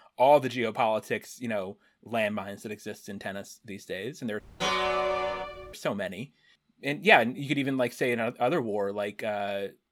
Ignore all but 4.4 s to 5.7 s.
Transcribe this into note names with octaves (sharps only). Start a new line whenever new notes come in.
F#2 F#3 B3 F#4 D5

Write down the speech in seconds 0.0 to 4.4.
all the geopolitics, you know, landmines that exist in tennis these days, and there are